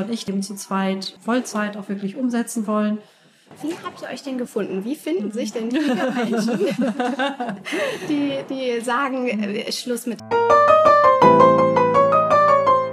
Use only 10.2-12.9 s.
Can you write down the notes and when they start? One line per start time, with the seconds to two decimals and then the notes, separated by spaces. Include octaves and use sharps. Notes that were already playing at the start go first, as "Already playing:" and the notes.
Already playing: A2
10.31 A#4 A#5
10.50 D5 D6
10.68 D#5 D#6
10.85 D5 D6
11.04 C5 C6
11.22 A2 E3 G3 C4 B4 B5
11.40 C5 C6
11.58 C5 C6
11.76 B4 B5
11.94 C#5 C#6
12.12 D#5 D#6
12.30 D5 D6
12.48 C#5 C#6
12.67 C5 C6